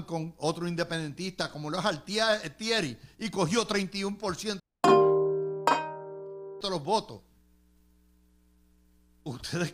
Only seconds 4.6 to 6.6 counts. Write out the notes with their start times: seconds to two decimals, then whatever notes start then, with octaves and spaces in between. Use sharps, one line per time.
4.84 D#3 G3 F4
5.67 D#4